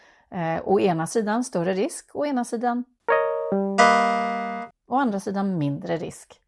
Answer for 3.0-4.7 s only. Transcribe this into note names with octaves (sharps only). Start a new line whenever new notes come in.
A#4 C#5 D#5
G3
A#3 B4 D#5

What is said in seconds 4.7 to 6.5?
å andra sidan mindre risk.